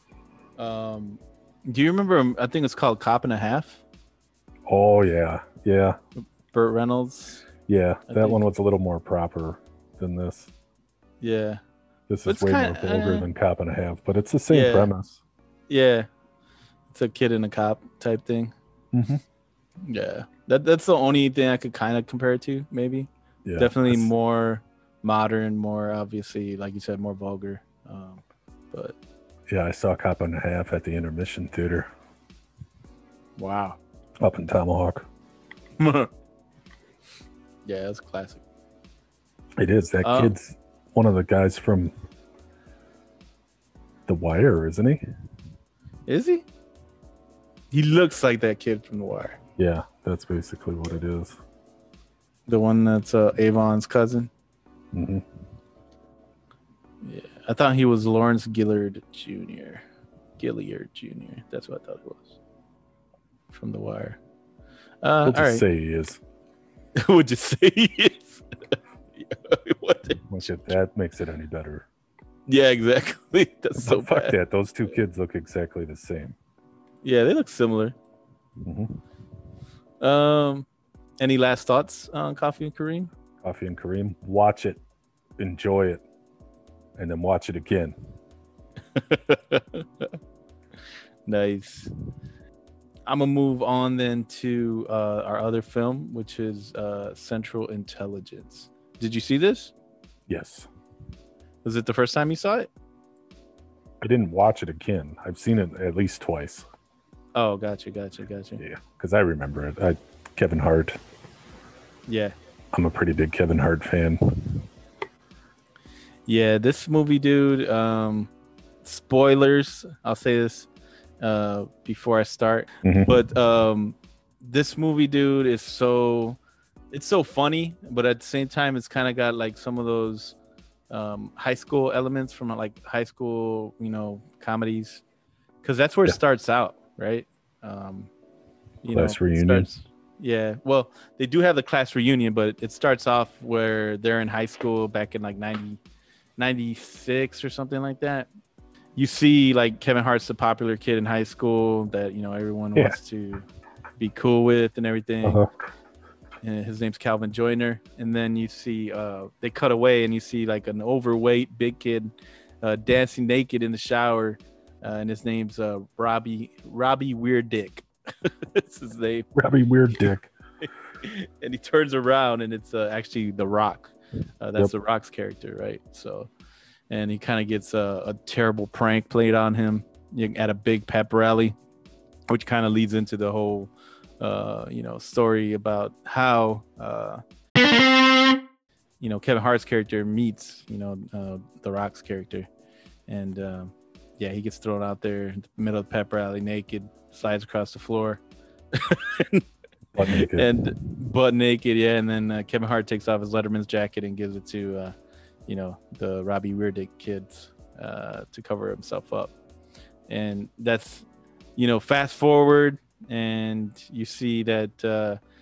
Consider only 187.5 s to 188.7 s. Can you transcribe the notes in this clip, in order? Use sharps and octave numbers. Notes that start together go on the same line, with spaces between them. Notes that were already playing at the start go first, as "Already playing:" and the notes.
B3
D4
A#3
C4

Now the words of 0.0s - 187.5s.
Um, do you remember? um, I think it's called Cop and a Half. Oh yeah, yeah, Burt Reynolds. yeah. I that think- one was a little more proper than this. Yeah, This is it's way kinda- more vulgar uh, than Cop and a Half, but it's the same Yeah. premise. yeah. It's a kid and a cop type thing. Mhm. Yeah, that that's the only thing I could kind of compare it to. Maybe Yeah, definitely more modern, more obviously, like you said, more vulgar. Um, but Yeah, I saw Cop and a Half at the Intermission Theater wow. up in Tomahawk. yeah, it's a classic. It is that Oh. kid's one of the guys from The Wire, isn't he? Is he? He looks like that kid from The Wire. Yeah, that's basically what it is. The one that's uh, Avon's cousin. hmm Yeah, I thought he was Lawrence Gillard Jr. Gilliard Jr. That's what I thought it was from The Wire. Uh, We'll just all right, say he is. we'll just say what the- Look that makes it any better. yeah, exactly. That's so fuck bad. that. Those two kids look exactly the same. Yeah, they look similar. hmm Um, any last thoughts on Coffee and Kareem? Coffee and Kareem, watch it, enjoy it, and then watch it again. nice. I'm gonna move on then to uh, our other film, which is uh, Central Intelligence. Did you see this? Yes. Was it the first time you saw it? I didn't watch it again. I've seen it at least twice. Oh, gotcha, gotcha, gotcha. Yeah, because I remember it. I, Kevin Hart. Yeah, I'm a pretty big Kevin Hart fan. yeah. This movie, dude. Um, spoilers. I'll say this uh, before I start. Mhm. but um this movie dude is so it's so funny but at the same time it's kind of got like some of those um high school elements from like high school you know comedies because that's where it starts out right um you Class know, reunion. starts- yeah well they do have the class reunion but it starts off where they're in high school back in like 90 96 or something like that you see like Kevin Hart's the popular kid in high school that you know everyone Yeah. wants to be cool with and everything. Uh-huh. And his name's Calvin Joyner. And then you see uh, they cut away and you see like an overweight big kid uh, dancing naked in the shower, uh, and his name's uh, Robbie Robbie Weird Dick. That's his name. Robbie Weird Dick. and he turns around and it's uh, actually the rock uh, that's Yep. the rock's character right so and he kind of gets a, a terrible prank played on him at a big pep rally which kind of leads into the whole uh, you know story about how uh,